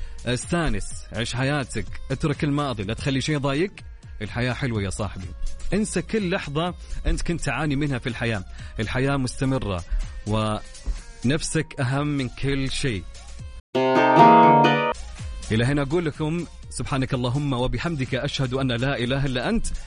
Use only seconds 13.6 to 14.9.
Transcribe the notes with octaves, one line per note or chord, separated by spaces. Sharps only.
C3
D#4 G4 A4
E3 G#3 A#3 G#4
D3
A#4 B4 D5 D#5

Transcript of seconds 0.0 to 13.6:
استانس عيش حياتك اترك الماضي لا تخلي شيء ضايق الحياة حلوة يا صاحبي. انسى كل لحظة أنت كنت تعاني منها في الحياة. الحياة مستمرة ونفسك أهم من كل شيء.